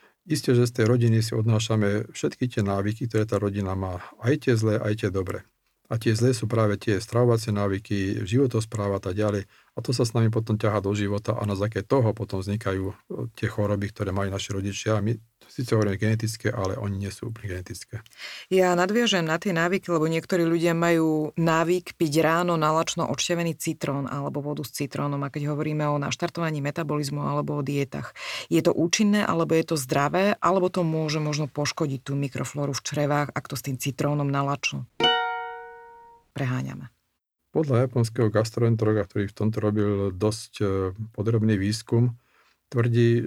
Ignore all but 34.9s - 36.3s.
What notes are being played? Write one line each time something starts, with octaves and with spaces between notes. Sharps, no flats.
A#4 F#5